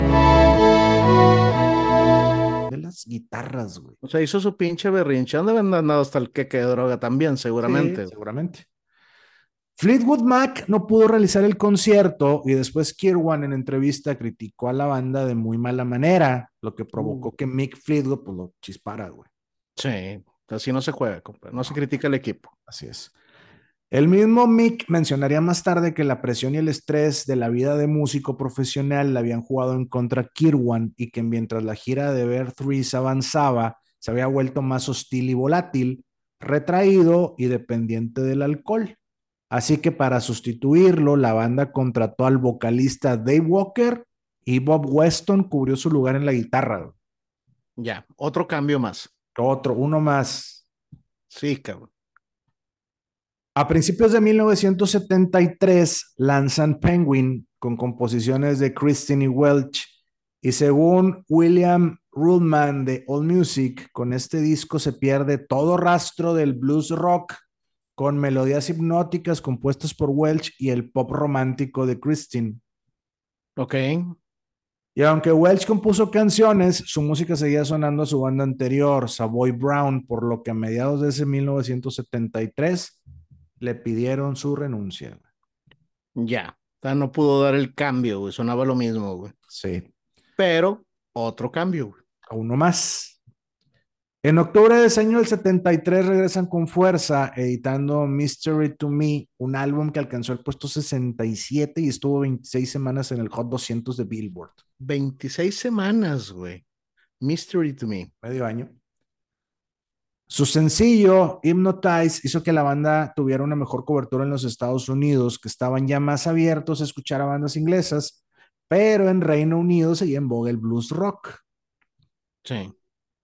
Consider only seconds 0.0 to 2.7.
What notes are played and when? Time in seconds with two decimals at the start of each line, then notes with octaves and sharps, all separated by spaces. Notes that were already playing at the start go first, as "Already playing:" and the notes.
Already playing: C#2 C#3 E3
0.09 E4 A4
0.58 A1 A2 E3 E4 A4
1.06 F#4 B4
1.54 B1 B2 E4 A4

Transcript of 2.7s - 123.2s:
de las guitarras, güey. O sea, hizo su pinche berrinche. ¿Dónde haber andado hasta el que de droga también, seguramente. seguramente. Fleetwood Mac no pudo realizar el concierto y después Kirwan en entrevista criticó a la banda de muy mala manera, lo que provocó mm. que Mick Fleetwood pues, lo chispara, güey. Sí, así no se juega, compa. no se critica el equipo. Así es. El mismo Mick mencionaría más tarde que la presión y el estrés de la vida de músico profesional le habían jugado en contra a Kirwan y que mientras la gira de Bear Threes avanzaba, se había vuelto más hostil y volátil, retraído y dependiente del alcohol. Así que para sustituirlo, la banda contrató al vocalista Dave Walker y Bob Weston cubrió su lugar en la guitarra. Ya, otro cambio más. Otro, uno más. Sí, cabrón. A principios de 1973 lanzan Penguin con composiciones de Christine Welch y según William Ruhlman de All Music, con este disco se pierde todo rastro del blues rock con melodías hipnóticas compuestas por Welch y el pop romántico de Christine. Ok. Y aunque Welch compuso canciones, su música seguía sonando a su banda anterior, Savoy Brown, por lo que a mediados de ese 1973 le pidieron su renuncia. Ya, no pudo dar el cambio, güey. Sonaba lo mismo, güey. Sí. Pero otro cambio, güey. Uno más. En octubre de ese año del 73 regresan con fuerza editando Mystery to Me, un álbum que alcanzó el puesto 67 y estuvo 26 semanas en el Hot 200 de Billboard. 26 semanas, güey. Mystery to Me. Medio año. Su sencillo, Hypnotize, hizo que la banda tuviera una mejor cobertura en los Estados Unidos, que estaban ya más abiertos a escuchar a bandas inglesas, pero en Reino Unido seguía en boga el blues rock. Sí.